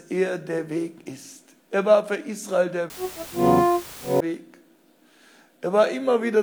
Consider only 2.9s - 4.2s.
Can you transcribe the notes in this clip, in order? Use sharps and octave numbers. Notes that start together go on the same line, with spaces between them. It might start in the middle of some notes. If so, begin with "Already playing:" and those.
F#4
E4
E2 C#3 F#3 B3 F4
C#3 F#3 B3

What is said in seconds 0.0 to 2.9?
er der Weg ist. Er war für Israel der